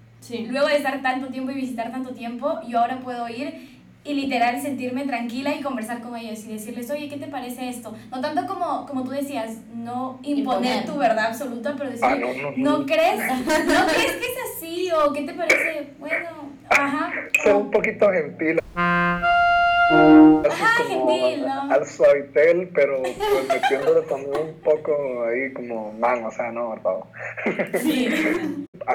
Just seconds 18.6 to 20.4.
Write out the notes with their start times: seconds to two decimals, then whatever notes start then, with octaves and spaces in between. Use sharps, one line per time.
18.77 F3
19.23 F5
19.91 D#3 D#4 F4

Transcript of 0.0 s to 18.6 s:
sí. luego de estar tanto tiempo y visitar tanto tiempo, yo ahora puedo ir y literal sentirme tranquila y conversar con ellos y decirles, oye, ¿qué te parece esto? No tanto como, como tú decías, no imponer, Imponer. tu verdad absoluta, pero decir, Ah, no, no, no. ¿no crees? ¿No crees que es así? ¿O qué te parece? Bueno, ajá. ser o- un poquito gentil,